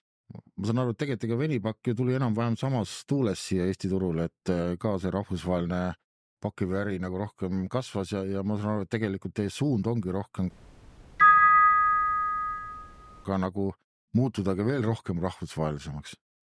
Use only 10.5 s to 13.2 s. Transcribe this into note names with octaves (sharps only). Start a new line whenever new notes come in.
D#6 G#6 B6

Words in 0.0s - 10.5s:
ma saan aru, et tegelikult ega venipakk ju tuli enam-vähem samas tuules siia Eesti turule, et äh, ka see rahvusvaheline pakiveoäri nagu rohkem kasvas ja, ja ma saan aru, et tegelikult teie suund ongi rohkem